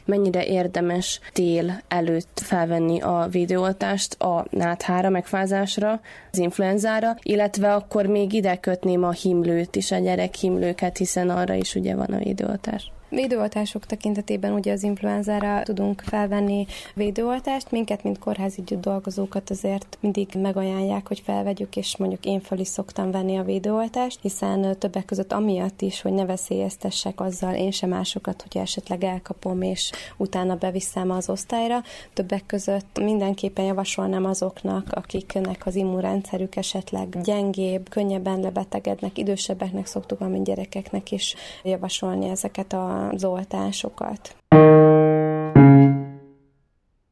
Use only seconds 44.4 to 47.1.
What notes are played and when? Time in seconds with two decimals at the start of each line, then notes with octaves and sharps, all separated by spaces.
44.52 D#3
45.55 C#3